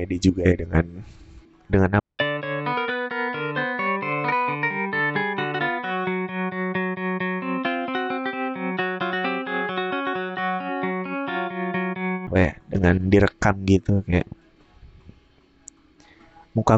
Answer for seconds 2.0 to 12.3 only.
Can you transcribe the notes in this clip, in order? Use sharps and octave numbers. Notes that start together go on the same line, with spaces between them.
D3 D5
D3 C#5
B3
A#4
B3 B4
B3 A#4
D3 A#4
B3 C5
G3 C#5
D3 C5
B3 A#4
B4
D3
A#4
G3
D3 A4
G3 G#4
D3 F#4
F#4
B3 F4
F#3 F#4
F#3
F#3
F#3
F#3
F#3
F#3
C4
C4 F4
C4
F#4
C4
G4
C4
F#3
F#3 F#4
F#3 F4
F#4
C4 G4
F#3 G#4
F#3
F#4
C#4
F#4
F#3
F#3 F#4
C#4
F#3
C#4
F#3 F4
F#3
F#3
F#3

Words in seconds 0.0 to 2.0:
pede juga ya dengan dengan